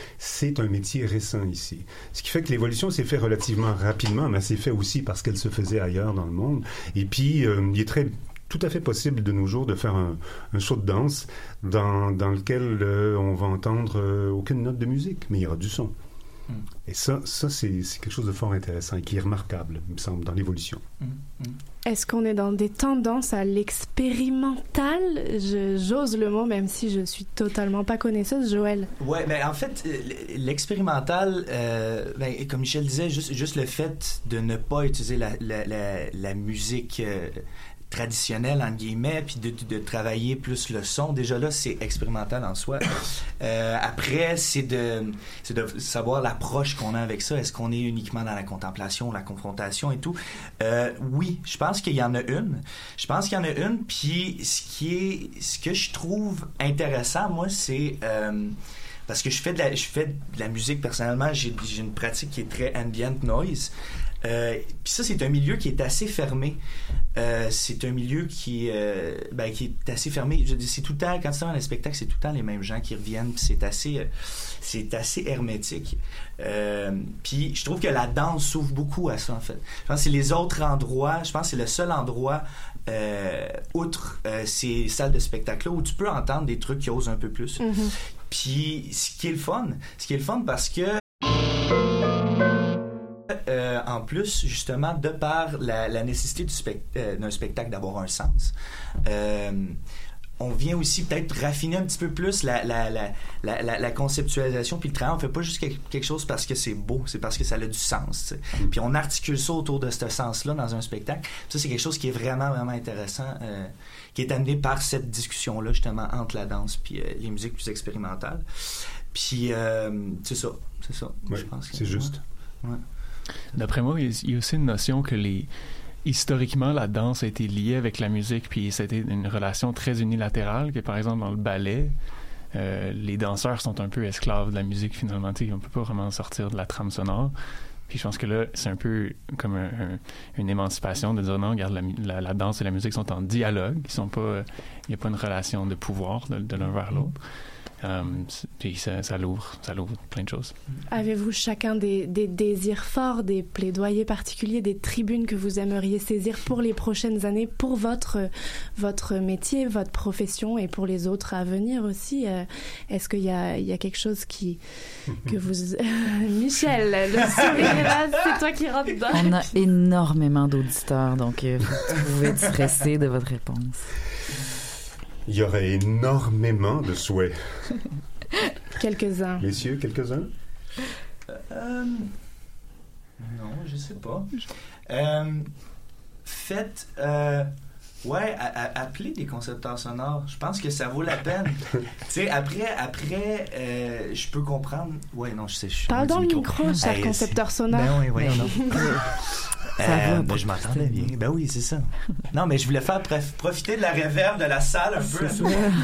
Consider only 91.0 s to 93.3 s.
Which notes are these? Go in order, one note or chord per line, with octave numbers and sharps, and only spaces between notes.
A#1 B2 D#3 C#4 D4 A4 C6
A#2 F3 A3 A#3 F#4 A#4 B4
A4 D#5
F#4 C#5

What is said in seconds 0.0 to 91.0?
c'est un métier récent ici. Ce qui fait que l'évolution s'est fait relativement rapidement, mais s'est fait aussi parce qu'elle se faisait ailleurs dans le monde. Et puis, euh, il est très tout à fait possible de nos jours de faire un, un show de danse dans, dans lequel euh, on va entendre euh, aucune note de musique, mais il y aura du son. Et ça, ça c'est c'est quelque chose de fort intéressant et qui est remarquable, il me semble, dans l'évolution. Est-ce qu'on est dans des tendances à l'expérimental? Je- J'ose le mot, même si je suis totalement pas connaisseuse, Joël. Ouais, ben en fait, euh, l'expérimental, euh, ben, comme Michel disait, juste, juste le fait de ne pas utiliser la, la, la, la musique euh, traditionnelle, entre guillemets, puis de, de travailler plus le son, déjà là, c'est expérimental en soi. Euh, après, c'est de, c'est de savoir l'approche qu'on a avec ça. Est-ce qu'on est uniquement dans la contemplation, la confrontation et tout? Euh, oui, je pense qu'il y en a une. Je pense qu'il y en a une, puis ce qui est, ce que je trouve intéressant, moi, c'est... euh, parce que je fais de la, je fais de la musique personnellement, j'ai une pratique qui est très ambient noise. Euh, Puis ça, c'est un milieu qui est assez fermé. Euh, c'est un milieu qui, euh, ben, qui est assez fermé. C'est tout le temps, quand tu vas dans un spectacle, c'est tout le temps les mêmes gens qui reviennent. C'est assez, euh, c'est assez hermétique. Euh, puis je trouve que la danse s'ouvre beaucoup à ça, en fait. Je pense que c'est les autres endroits, je pense que c'est le seul endroit, euh, outre euh, ces salles de spectacle-là, où tu peux entendre des trucs qui osent un peu plus. Puis ce qui est le fun, ce qui est le fun parce que